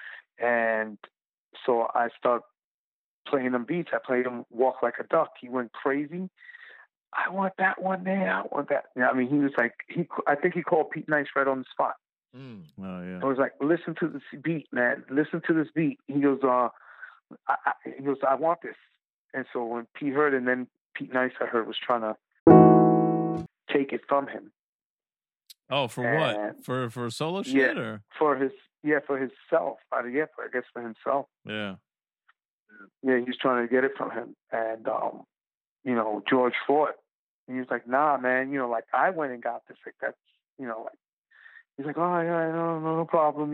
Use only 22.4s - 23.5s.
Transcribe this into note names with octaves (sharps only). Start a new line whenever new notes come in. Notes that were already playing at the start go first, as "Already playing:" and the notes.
E3 A3 D#4 F#4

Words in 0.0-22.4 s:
And so I start playing them beats. I played him Walk Like a Duck. He went crazy. I want that one there. I want that. Yeah, I mean, he was like, he. I think he called Pete Nice right on the spot. Mm. Oh yeah. I was like, listen to this beat, man. Listen to this beat. He goes, uh, I, I, he goes, I want this. And so when Pete heard, and then Pete Nice, I heard, was trying to